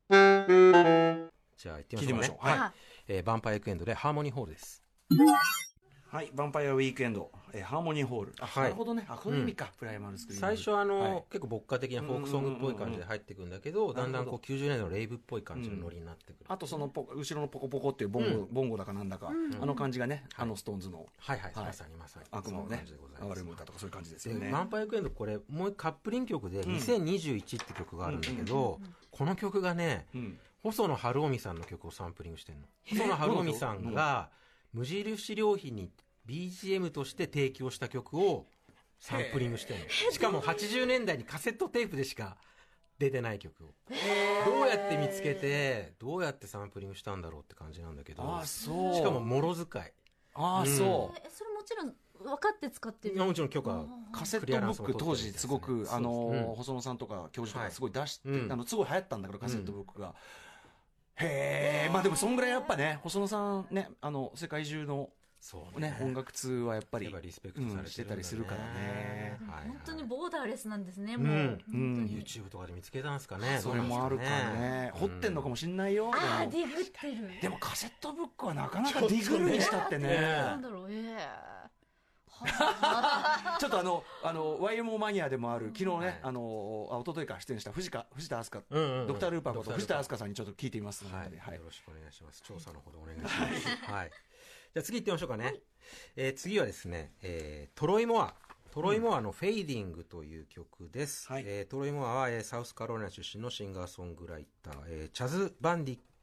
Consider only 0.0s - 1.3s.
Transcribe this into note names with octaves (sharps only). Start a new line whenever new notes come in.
G3
F#3
F3
E3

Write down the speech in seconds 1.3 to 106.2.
じゃあ行ってみましょうはいはい。えー、ヴァンパイアウィークエンドで Harmony Hall です。はい、ヴァンパイアウィークエンド、えー Harmony Hall。あ、はい。なるほどね。あ、こういう意味か、プライマルスクリーン。最初はあの、はい。結構牧歌的なフォークソングっぽい感じで入ってくんだけど、んだんだんこう90年代のレイブっぽい感じのノリになってくる。あとそのポ後ろのポコポコっていうボンゴ、ボンゴだかなん。だか、あの感じがね、あのストーンズの。はいはい、はい。まさにまさに。悪魔をねそんな感じでございます。哀れむ歌とかそういう感じですでよね。ヴァンパイアウィークエンドこれもうカップリング曲で2021って曲があるんだけど、この曲がね、うん。細野晴臣さんの曲をサンプリングしてるの。細野晴臣さんが無印良品に BGM として提供した曲を サンプリングしてるの。しかも80年代にカセットテープでしか 出てない曲を。どうやって見つけてどうやってサンプリングしたんだろうって感じなんだけど。ああ、そう。しかももろ使い。ああ、そう。えそれもちろん分かって使ってる？もちろん許可カセットブック当時すごく、あのーうん。細野さんとか教授とかはい。すごい出して、うん。あのすごい流行ったんだけどカセットブックが、へえまあでもそんぐらいやっぱね細野さんねあの世界中のそうね。音楽通はやっぱりやっぱリスペクトされてたりするからね。はいはい。本当にボーダーレスなんですね、うん。もう、うん。YouTube とかで見つけたんですかねそれもあるかね。掘ってんのかもしんないよ、ああでもディグってる。でもカセットブックはなかなかディグルにしたってね。なんだろうええ ちょっとあの、あの、YMO マニアでもある、昨日ね、はいあの、あ、一昨日か出演した藤川、藤田明日香、うんうんうんドクタールーパーこと藤田明日香さんにちょっと聞いてみますので、は、はいいよろしくお願いします。調査のほどお願いします。はい。じゃあ次行ってみましょうかね。えー次はですね、えートロイモア。トロイモアのフェイディングという曲です。はいえートロイモアは、えーサウスカロライナ出身のシンガーソングライター、えーチャズ・バンディッ